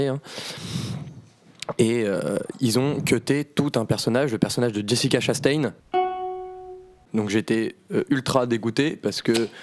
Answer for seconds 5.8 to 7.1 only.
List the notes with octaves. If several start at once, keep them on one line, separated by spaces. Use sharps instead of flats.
F#4